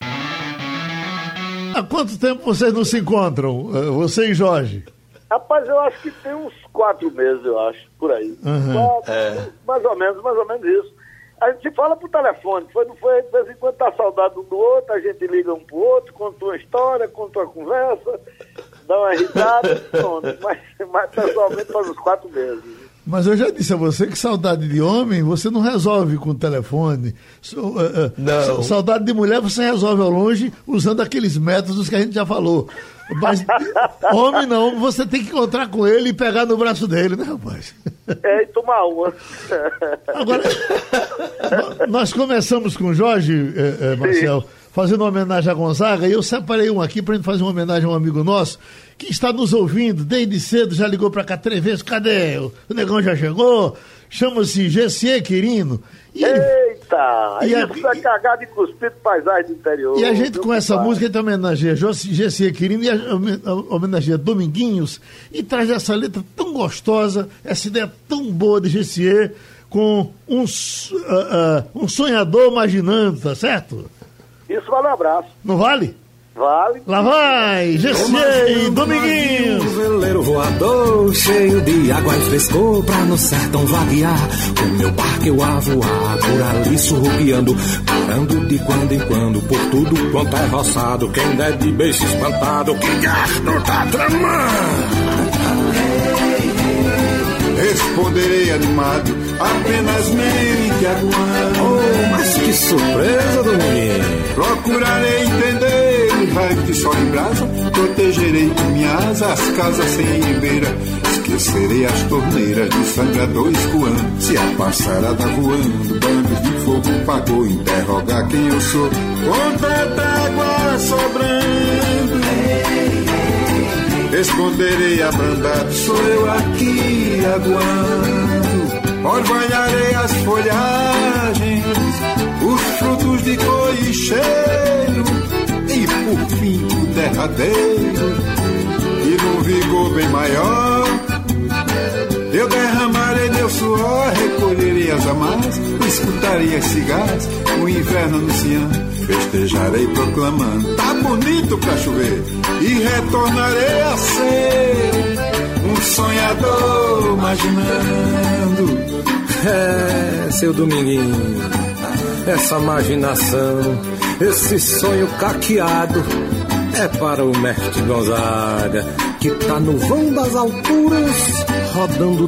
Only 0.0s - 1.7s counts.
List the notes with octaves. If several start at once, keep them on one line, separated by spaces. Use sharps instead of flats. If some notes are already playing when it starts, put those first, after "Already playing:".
B2
C#3
D3
E3
D3
C#3
E3
E3
F#3
E3
F#3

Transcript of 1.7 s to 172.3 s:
há quanto tempo vocês não se encontram, eh, você e Jorge? Rapaz, eu acho que tem uns quatro meses, eu acho, por aí. Uhum. Quatro, É. Mais ou menos, mais ou menos isso. A gente fala por telefone, foi, não foi? De vez em quando tá saudade um do outro, a gente liga um pro outro, conta uma história, conta uma conversa, dá uma risada, pronto. Mas, mas pessoalmente faz uns quatro meses. Mas eu já disse a você que saudade de homem você não resolve com o telefone. So- eh, eh, Não. sa- Saudade de mulher você resolve ao longe usando aqueles métodos que a gente já falou. Mas homem não, você tem que encontrar com ele e pegar no braço dele, né, rapaz? É, e tomar uma. Agora, nós começamos com o Jorge, eh, eh, Marcel, fazendo uma homenagem a Gonzaga, e eu separei um aqui para gente fazer uma homenagem a um amigo nosso que está nos ouvindo desde cedo, já ligou para cá três vezes. Cadê? O negão já chegou? Chama-se Gessie Quirino. E, ele- Eita! E a- isso é cagado e cuspido paisagem do interior. e a gente com essa faz? música, a gente homenageia Gessie Quirino e a- home- a- homenageia Dominguinhos e traz essa letra tão gostosa, essa ideia tão boa de Gessie com um, s- ah, ah, um sonhador imaginando, tá certo? Isso vale um abraço. Não vale? Vale. Lá vai, Gessie, Dominguinhos. Um veleiro voador cheio de água e frescor pra no sertão vaguear. Com meu barco eu a voar por ali surrupiando, parando de quando em quando por tudo quanto é roçado. Quem der de beijo espantado, que gasto tá tramando. Responderei animado, apenas mente aguando. Oh, mas que surpresa, Dominguinho. Procurarei entender o raio de sol em brasa, protegerei com minha asa as casas sem ribeira. Esquecerei as torneiras de sangrador escoando. Se a passarada voando, bandos de fogo pagou, interrogar quem eu sou. Com tanta água sobrando. Responderei abrandado, sou eu aqui aguando. Orvalharei as folhagens, os frutos de cor e cheiro, e por fim o derradeiro, e num vigor bem maior, eu derramarei meu suor, recolherei as amarras, escutarei as cigarras, o inverno anunciando, festejarei proclamando, tá bonito pra chover, e retornarei a ser um sonhador imaginando. É, seu Dominguinho, essa imaginação, esse sonho caqueado é para o mestre Gonzaga, que tá no vão das alturas, rodando